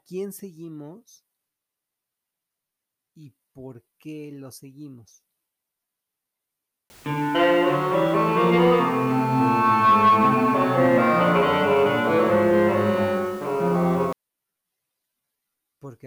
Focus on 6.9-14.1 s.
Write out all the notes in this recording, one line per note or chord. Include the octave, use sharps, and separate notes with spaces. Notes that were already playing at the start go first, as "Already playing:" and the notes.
D3
F3
F#3
E3 G3
A3
F#3
F3 A#3
A#3
B3
A#3
C3 A3
C3
A#2
A2
A2
G#2
A2
C3
B2
C3 F#3
F3
A#2
D#3
F2
D3
C#3
F#2 D3
G2 C#3
A#2 D3
A2 E3
F#3
G#2 F3
G#2
G3
G#2 F#3
G2
D3
C#3
F2
C3
C#3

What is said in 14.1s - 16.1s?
Porque